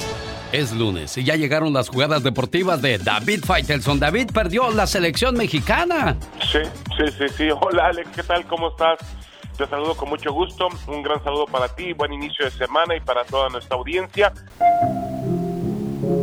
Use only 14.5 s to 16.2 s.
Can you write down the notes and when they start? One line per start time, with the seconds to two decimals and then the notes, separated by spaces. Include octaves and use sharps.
14.61 F5
14.81 C2 E5
15.22 C3 F3
15.62 C#2
16.03 C#3 F3